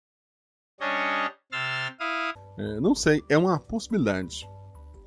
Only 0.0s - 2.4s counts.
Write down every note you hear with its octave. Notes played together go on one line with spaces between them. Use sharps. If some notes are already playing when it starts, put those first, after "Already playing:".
G3 C#4 D4 C#5 D#5
C3 C6 E6 F6 A6
E4 F5 D#6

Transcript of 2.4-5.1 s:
É, não sei, é uma possibilidade.